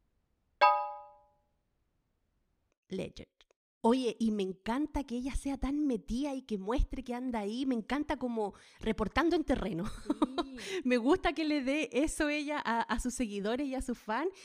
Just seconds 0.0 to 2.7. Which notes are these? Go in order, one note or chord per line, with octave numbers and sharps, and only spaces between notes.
D5 G#5 B5 D#6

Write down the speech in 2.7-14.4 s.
Legend. Oye, y me encanta que ella sea tan metida y que muestre que anda ahí. Me encanta como reportando en terreno. me gusta que le dé eso ella a, sus seguidores y a sus fans.